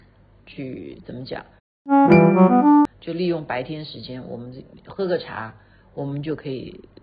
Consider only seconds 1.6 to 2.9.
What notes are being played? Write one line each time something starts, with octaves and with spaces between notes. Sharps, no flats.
C#4
E3 F3 G3 D7
F#3
B3
D4